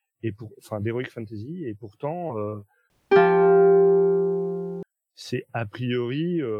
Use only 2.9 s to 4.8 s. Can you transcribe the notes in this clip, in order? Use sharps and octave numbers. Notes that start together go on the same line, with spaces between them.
F3 G4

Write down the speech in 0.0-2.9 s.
et pour enfin d'heroic fantasy et pourtant euh,